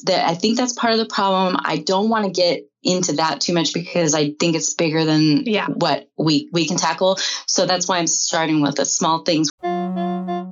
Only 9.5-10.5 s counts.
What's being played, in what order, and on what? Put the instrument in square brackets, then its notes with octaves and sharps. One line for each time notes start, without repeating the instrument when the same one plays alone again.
[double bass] F#3 [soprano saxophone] F4
[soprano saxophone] F4
F4